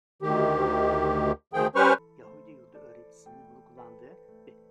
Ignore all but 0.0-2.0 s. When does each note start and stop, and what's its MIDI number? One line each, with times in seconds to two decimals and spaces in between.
0.22 1.32 38
0.22 1.32 51
0.22 1.32 67
1.53 1.67 38
1.53 1.67 51
1.53 1.67 53
1.53 1.67 68
1.53 1.67 79
1.75 1.93 55
1.75 1.93 61
1.75 1.93 71
1.75 1.93 72
1.75 1.93 85
1.75 1.93 89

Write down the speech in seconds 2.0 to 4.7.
Yahudi yurdu öğretisinin vurgulandığı ve